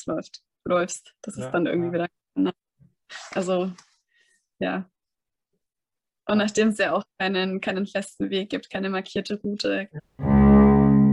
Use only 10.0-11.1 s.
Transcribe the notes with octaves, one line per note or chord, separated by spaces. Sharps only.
C#2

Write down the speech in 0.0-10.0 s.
läuft, läufst. Das Ja, ist dann irgendwie ja. wieder anders. Also, ja. Und nachdem es ja auch keinen, keinen festen Weg gibt, keine markierte Route, Ja.